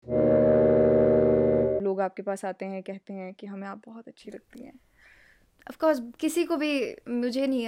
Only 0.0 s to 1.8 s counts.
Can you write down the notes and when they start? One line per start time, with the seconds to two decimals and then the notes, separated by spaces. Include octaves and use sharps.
0.05 D#2 B2